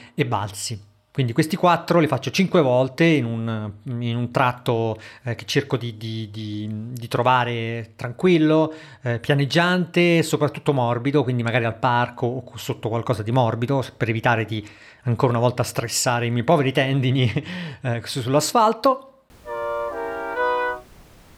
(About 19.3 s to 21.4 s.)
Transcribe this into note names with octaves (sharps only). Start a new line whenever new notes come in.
F4 A#4 D5
C#4 E4 G4 A#4
D#4 F#4 B4 D#5